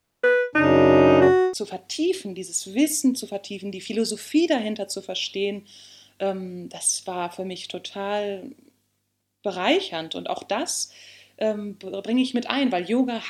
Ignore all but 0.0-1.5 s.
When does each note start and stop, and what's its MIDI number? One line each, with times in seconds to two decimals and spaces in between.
0.23 0.43 71
0.55 1.27 42
0.55 1.27 49
0.55 1.27 62
0.55 1.21 63
1.21 1.48 66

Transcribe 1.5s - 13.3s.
zu vertiefen, dieses Wissen zu vertiefen, die Philosophie dahinter zu verstehen, ähm, das war für mich total bereichernd. Und auch das ähm, bringe ich mit ein, weil Yoga